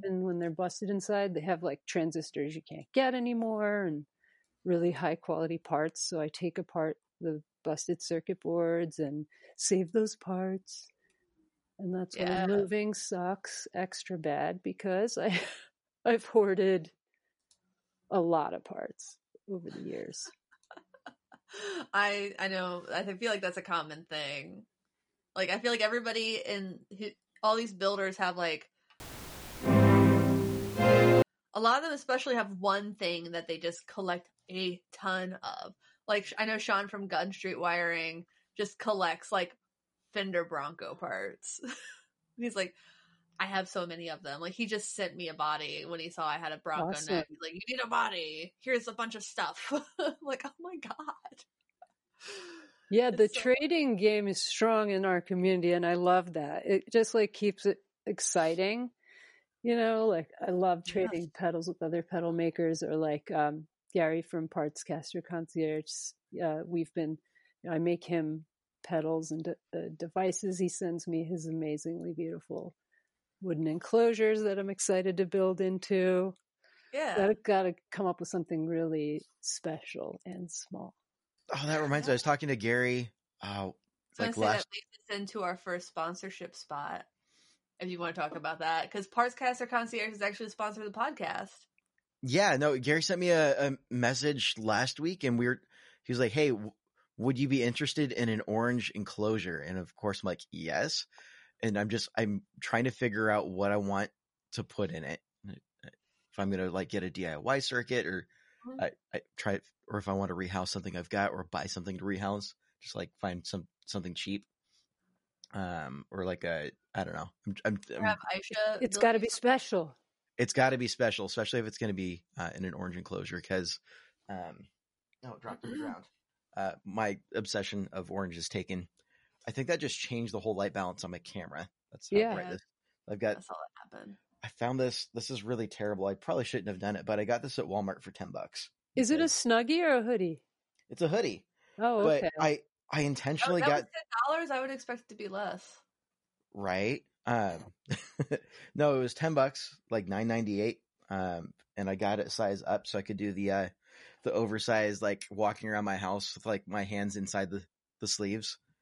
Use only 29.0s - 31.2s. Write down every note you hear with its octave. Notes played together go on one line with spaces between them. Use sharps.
G#2 E3 G3 C4
A#2 G#3 C4 F4 C5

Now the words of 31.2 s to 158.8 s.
a lot of them, especially have one thing that they just collect a ton of. Like I know Sean from Gun Street Wiring just collects like Fender Bronco parts. He's like, I have so many of them. Like he just sent me a body when he saw I had a Bronco Awesome. neck. He's like, you need a body. Here's a bunch of stuff. Like, oh my god. Yeah, the so- trading game is strong in our community and I love that. It just like keeps it exciting. You know, like I love Yeah. trading pedals with other pedal makers or like um Gary from Partscaster Concierge. Uh, we've been, you know, I make him pedals and de- uh, devices. He sends me his amazingly beautiful wooden enclosures that I'm excited to build into. Yeah. Gotta, gotta come up with something really special and small. Oh, that reminds me. I was talking to Gary. Uh, So like last. that leads us into our first sponsorship spot. If you want to talk about that, because Partscaster Concierge is actually the sponsor of the podcast. Yeah, no. Gary sent me a, a message last week, and we were. He was like, "Hey, w- would you be interested in an orange enclosure?" And of course, I'm like, "Yes." And I'm just I'm trying to figure out what I want to put in it. If I'm gonna like get a DIY circuit, or. I, I try, or if I want to rehouse something I've got, or buy something to rehouse, just like find some something cheap. Um, or like a I don't know. I'm, I'm, I'm have Aisha. It's build got to be special. it's got to be special, especially if it's going to be uh, in an orange enclosure. Because, um, oh, it dropped to the ground. Uh, my obsession of orange is taken. I think that just changed the whole light balance on my camera. That's how Yeah. bright. I've got. That's all that happened. I found this. This is really terrible. I probably shouldn't have done it, but I got this at Walmart for ten bucks. Is it a snuggie or a hoodie? It's a hoodie, Oh, but okay. I I Oh, intentionally that got ten dollars. I would expect it to be less. right. Um, no, it was ten bucks, like nine ninety eight. Um, and I got it size up so I could do the uh the oversized like walking around my house with like my hands inside the the sleeves,